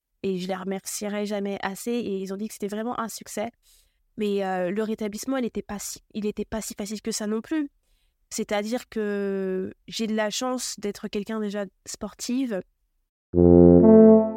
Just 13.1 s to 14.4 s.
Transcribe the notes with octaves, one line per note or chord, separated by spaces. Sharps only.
F2
A3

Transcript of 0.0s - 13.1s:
et je les remercierai jamais assez. Et ils ont dit que c'était vraiment un succès. Mais euh, le rétablissement, il n'était pas, si, pas si facile que ça non plus. C'est-à-dire que j'ai de la chance d'être quelqu'un déjà sportive.